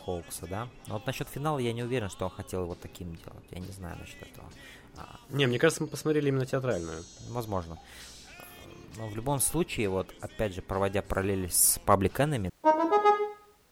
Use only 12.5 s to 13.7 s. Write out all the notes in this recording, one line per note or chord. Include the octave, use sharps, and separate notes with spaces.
D#4
E4
G#4
G#4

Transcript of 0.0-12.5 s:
Хоукса, да? Но вот насчет финала я не уверен, что он хотел его таким делать. Я не знаю насчет этого. А, Не, мне кажется, мы посмотрели именно театральную. возможно. Но в любом случае, вот, опять же, проводя параллели с Public Enemy,